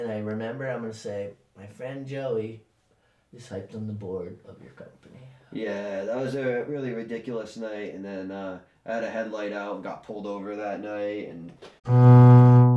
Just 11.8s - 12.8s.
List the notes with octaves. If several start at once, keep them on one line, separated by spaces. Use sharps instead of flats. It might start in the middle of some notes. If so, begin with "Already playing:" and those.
B2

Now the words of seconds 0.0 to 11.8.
and I remember. I'm gonna say my friend Joey is hyped on the board of your company. Yeah, that was a really ridiculous night, and then uh, I had a headlight out and got pulled over that night, and